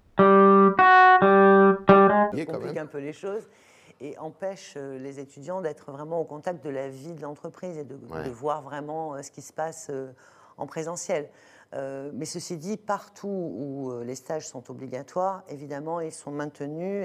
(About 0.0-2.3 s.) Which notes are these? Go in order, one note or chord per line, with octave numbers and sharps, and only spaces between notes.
G3
F#4
G3
G3
G#3